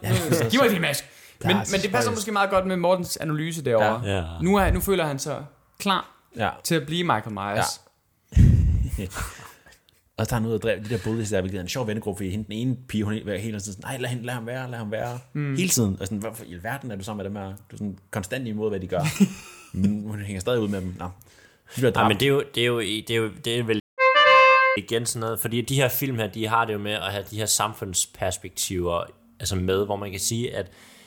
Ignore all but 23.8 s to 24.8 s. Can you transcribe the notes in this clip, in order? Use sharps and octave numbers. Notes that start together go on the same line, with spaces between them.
C5
D5
C5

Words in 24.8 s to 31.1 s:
igen sådan noget, fordi de her film her, de har det jo med at have de her samfundsperspektiver altså med, hvor man kan sige, at